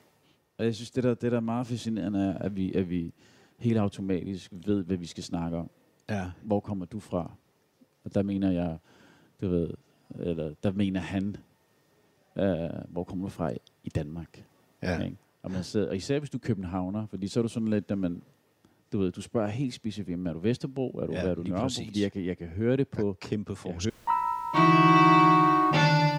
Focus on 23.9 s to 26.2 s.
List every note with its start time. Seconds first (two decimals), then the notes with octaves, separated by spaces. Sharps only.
24.07 A#5 B5 E6
24.54 D3 E3 D#4 E4 F#4
25.71 D3 D#3 D4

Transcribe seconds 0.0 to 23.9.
Og jeg synes, det der, det der er meget fascinerende er, at vi, at vi helt automatisk ved, hvad vi skal snakke om. Ja, hvor kommer du fra? Og der mener jeg, du ved, eller der mener han, øh, hvor kommer du fra i Danmark? ja, Ikke? Og, man sidder, og især hvis du er københavner, fordi så er du sådan lidt, at man, du ved, du spørger helt specifikt, er du Vesterbro, er du, Ja, er du Nørrebro? præcis. Fordi jeg kan, jeg kan høre det på, kæmpe jeg forskel.